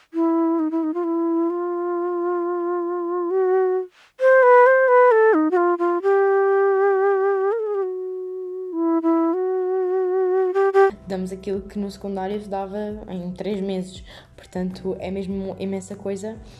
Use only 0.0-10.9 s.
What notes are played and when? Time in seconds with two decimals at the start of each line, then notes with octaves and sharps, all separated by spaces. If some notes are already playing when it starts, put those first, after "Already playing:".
0.14 E4
0.59 D#4
0.71 E4
0.83 D#4
0.94 F4
1.04 E4
1.50 F4
3.30 F#4
4.20 C5
4.43 B4
4.67 C5
4.88 B4
5.11 A4
5.34 D#4
5.51 F#4
5.57 F4
5.78 F4
6.02 G4
7.52 A#4
7.60 A4
7.67 G#4
7.75 G4
7.83 F#4
8.73 E4
9.02 E4
9.34 F#4
10.54 G4
10.73 G4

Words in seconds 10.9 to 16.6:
damos aquilo que no secundário se dava em três meses. Portanto, é mesmo imensa coisa,